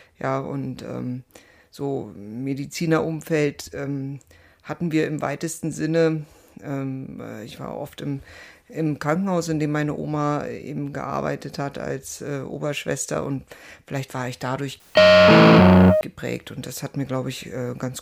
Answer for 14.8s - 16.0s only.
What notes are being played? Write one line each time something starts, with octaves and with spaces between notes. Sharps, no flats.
F#2 D#5
E3 A3
F#2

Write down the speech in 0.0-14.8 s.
Ja, und ähm, so Medizinerumfeld ähm, hatten wir im weitesten Sinne. Ähm, äh, ich war oft im im Krankenhaus, in dem meine Oma eben gearbeitet hat als äh, Oberschwester und vielleicht war ich dadurch